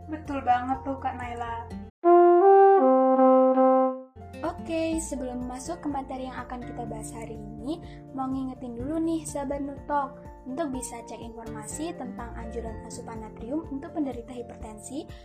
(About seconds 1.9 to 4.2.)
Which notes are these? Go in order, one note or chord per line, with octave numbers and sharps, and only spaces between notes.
F4
G4
C4
C4
C4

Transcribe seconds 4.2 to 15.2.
Oke, sebelum masuk ke materi yang akan kita bahas hari ini, mau ngingetin dulu nih sahabat Nutok untuk bisa cek informasi tentang anjuran asupan natrium untuk penderita hipertensi